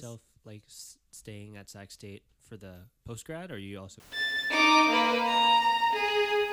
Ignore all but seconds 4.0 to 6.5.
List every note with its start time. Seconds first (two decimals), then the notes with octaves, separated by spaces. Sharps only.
4.13 A6
4.50 D#4 D6
4.89 A#3 B4
5.26 A#5
5.93 G#4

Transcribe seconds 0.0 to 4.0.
yourself like s- staying at Sac State for the post grad, or are you also